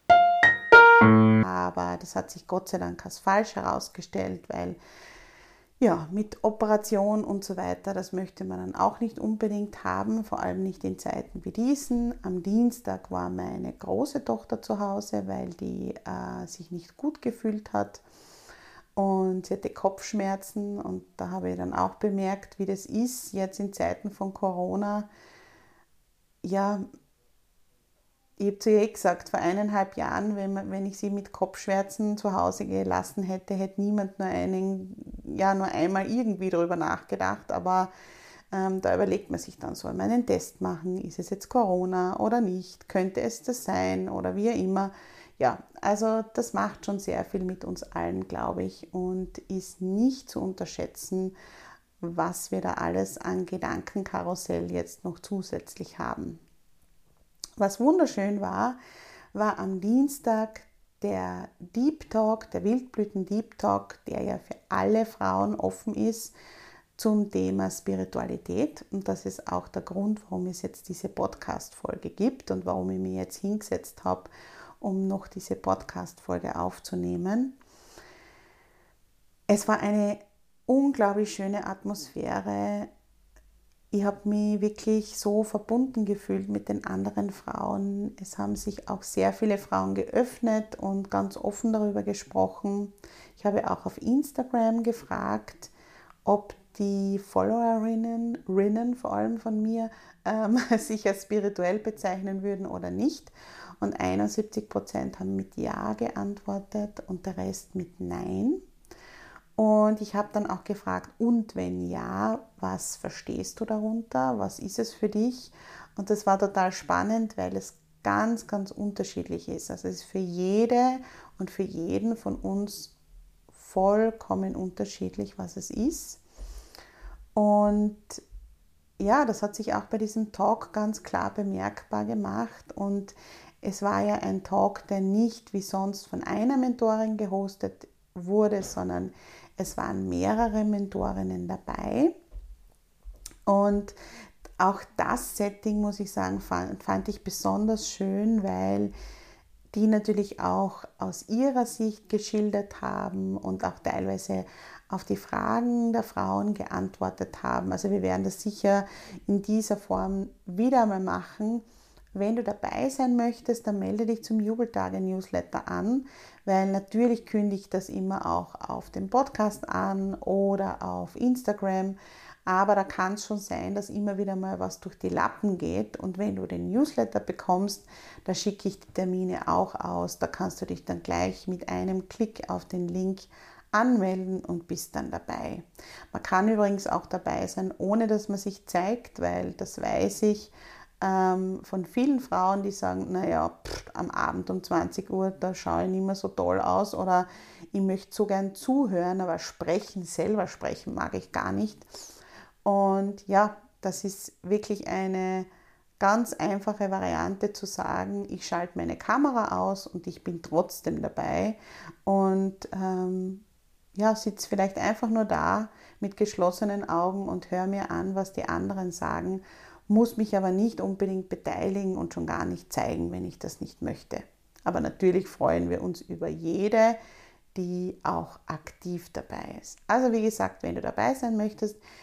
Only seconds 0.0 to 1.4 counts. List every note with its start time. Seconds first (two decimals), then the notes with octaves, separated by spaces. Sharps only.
0.10 F5
0.43 A#6
0.72 A#4
1.01 A2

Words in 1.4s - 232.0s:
Aber das hat sich Gott sei Dank als falsch herausgestellt, weil ja, mit Operation und so weiter, das möchte man dann auch nicht unbedingt haben, vor allem nicht in Zeiten wie diesen. Am Dienstag war meine große Tochter zu Hause, weil die äh, sich nicht gut gefühlt hat und sie hatte Kopfschmerzen und da habe ich dann auch bemerkt, wie das ist jetzt in Zeiten von Corona. Ja, ich habe zu ihr gesagt, vor eineinhalb Jahren, wenn, wenn ich sie mit Kopfschmerzen zu Hause gelassen hätte, hätte niemand nur einen, ja, nur einmal irgendwie darüber nachgedacht. Aber ähm, da überlegt man sich dann, soll man einen Test machen? Ist es jetzt Corona oder nicht? Könnte es das sein oder wie auch immer? Ja, also das macht schon sehr viel mit uns allen, glaube ich, und ist nicht zu unterschätzen, was wir da alles an Gedankenkarussell jetzt noch zusätzlich haben. Was wunderschön war, war am Dienstag der Deep Talk, der Wildblüten Deep Talk, der ja für alle Frauen offen ist zum Thema Spiritualität. Und das ist auch der Grund, warum es jetzt diese Podcast-Folge gibt und warum ich mir jetzt hingesetzt habe, um noch diese Podcast-Folge aufzunehmen. Es war eine unglaublich schöne Atmosphäre ich habe mich wirklich so verbunden gefühlt mit den anderen Frauen. Es haben sich auch sehr viele Frauen geöffnet und ganz offen darüber gesprochen. Ich habe auch auf Instagram gefragt, ob die Followerinnen, Rinnen vor allem von mir, ähm, sich als spirituell bezeichnen würden oder nicht. Und 71 Prozent haben mit Ja geantwortet und der Rest mit Nein. Und ich habe dann auch gefragt, und wenn ja, was verstehst du darunter? Was ist es für dich? Und das war total spannend, weil es ganz, ganz unterschiedlich ist. Also es ist für jede und für jeden von uns vollkommen unterschiedlich, was es ist. Und ja, das hat sich auch bei diesem Talk ganz klar bemerkbar gemacht. Und es war ja ein Talk, der nicht wie sonst von einer Mentorin gehostet wurde, sondern es waren mehrere Mentorinnen dabei. Und auch das Setting, muss ich sagen, fand, fand ich besonders schön, weil die natürlich auch aus ihrer Sicht geschildert haben und auch teilweise auf die Fragen der Frauen geantwortet haben. Also wir werden das sicher in dieser Form wieder einmal machen. Wenn du dabei sein möchtest, dann melde dich zum Jubeltage-Newsletter an, weil natürlich kündige ich das immer auch auf dem Podcast an oder auf Instagram. Aber da kann es schon sein, dass immer wieder mal was durch die Lappen geht. Und wenn du den Newsletter bekommst, da schicke ich die Termine auch aus. Da kannst du dich dann gleich mit einem Klick auf den Link anmelden und bist dann dabei. Man kann übrigens auch dabei sein, ohne dass man sich zeigt, weil das weiß ich ähm, von vielen Frauen, die sagen, naja, pff, am Abend um 20 Uhr, da schaue ich nicht mehr so toll aus oder ich möchte so gern zuhören, aber sprechen, selber sprechen mag ich gar nicht. Und ja, das ist wirklich eine ganz einfache Variante zu sagen, ich schalte meine Kamera aus und ich bin trotzdem dabei und ähm, ja, sitze vielleicht einfach nur da mit geschlossenen Augen und höre mir an, was die anderen sagen muss mich aber nicht unbedingt beteiligen und schon gar nicht zeigen, wenn ich das nicht möchte. Aber natürlich freuen wir uns über jede, die auch aktiv dabei ist. Also wie gesagt, wenn du dabei sein möchtest,